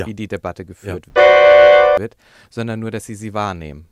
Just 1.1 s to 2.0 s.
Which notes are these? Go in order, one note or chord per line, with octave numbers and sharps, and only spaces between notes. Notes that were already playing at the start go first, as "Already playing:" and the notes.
F#4 B4 C5 D5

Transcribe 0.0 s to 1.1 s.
wie die Debatte geführt ja.